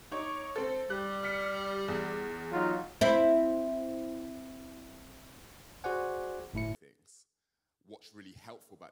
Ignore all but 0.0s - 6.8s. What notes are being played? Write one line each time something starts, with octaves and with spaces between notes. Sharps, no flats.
D#4 C#5 D6
C4 A4 C5
G3 G4 F#6
F6 B6 C#7
E2 G#4
F#3 D#4 F4
C4 E4
F#4 G#4 C5 D5 F#5 G#5
G1 A2 E4 C#7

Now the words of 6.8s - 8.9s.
things. What's really helpful about